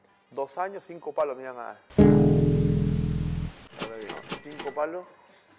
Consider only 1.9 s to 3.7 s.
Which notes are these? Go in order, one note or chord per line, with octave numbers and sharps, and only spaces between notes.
E1 D#2 D3 G#3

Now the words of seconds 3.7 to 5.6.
¿no? Cinco palos.